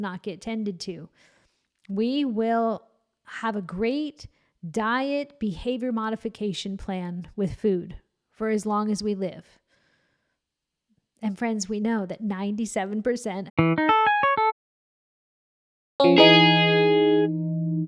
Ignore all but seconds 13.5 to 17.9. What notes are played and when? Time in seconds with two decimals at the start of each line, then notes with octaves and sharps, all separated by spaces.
13.59 E3
13.78 D#4
13.89 A4
14.07 G#5
14.23 C#5
14.37 A4
16.00 F3 C#4
16.18 E3 D#4 G#4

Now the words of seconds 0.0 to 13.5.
not get tended to, we will have a great diet behavior modification plan with food for as long as we live. And friends, we know that 97%